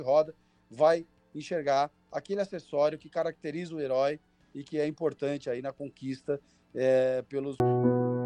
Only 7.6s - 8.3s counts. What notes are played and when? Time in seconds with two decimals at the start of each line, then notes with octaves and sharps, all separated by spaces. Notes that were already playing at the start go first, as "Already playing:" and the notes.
Already playing: B2 F#4 F#5
7.83 B3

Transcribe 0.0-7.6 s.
roda, vai enxergar aquele acessório que caracteriza o herói e que é importante aí na conquista é, pelos,